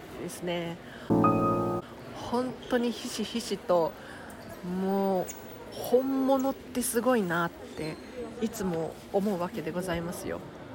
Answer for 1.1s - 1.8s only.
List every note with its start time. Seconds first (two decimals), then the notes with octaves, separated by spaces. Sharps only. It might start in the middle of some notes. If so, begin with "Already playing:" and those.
Already playing: A#1 G#2 F3 A3 C#4
1.24 D#6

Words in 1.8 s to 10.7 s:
本当にひしひしともう本物ってすごいなっていつも思うわけでございますよ。